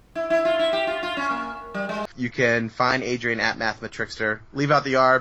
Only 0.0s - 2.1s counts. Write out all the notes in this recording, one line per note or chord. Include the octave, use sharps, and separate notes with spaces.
E4
E4
F4
E4
G4
F4
F4
C#4
A#3
G3
G#3